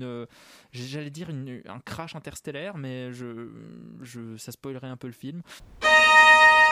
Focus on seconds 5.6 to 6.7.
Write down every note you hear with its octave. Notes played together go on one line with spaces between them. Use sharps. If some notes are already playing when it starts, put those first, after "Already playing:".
D#5 A#5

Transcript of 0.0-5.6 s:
euh, J'allais dire un crash interstellaire, mais je, je, ça spoilerait un peu le film.